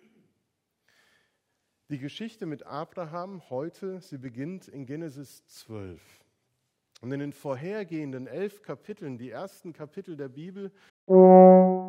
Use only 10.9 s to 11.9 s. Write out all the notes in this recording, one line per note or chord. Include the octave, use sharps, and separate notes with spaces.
F#3